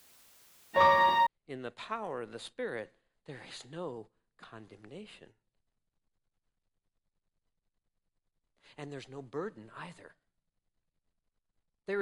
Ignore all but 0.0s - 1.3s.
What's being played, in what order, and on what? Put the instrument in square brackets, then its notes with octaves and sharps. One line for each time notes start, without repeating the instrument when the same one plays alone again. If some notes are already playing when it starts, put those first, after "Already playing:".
[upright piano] C#5 D6 [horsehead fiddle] A#5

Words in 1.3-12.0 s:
in the power of the Spirit, there is no condemnation. And there's no burden either. There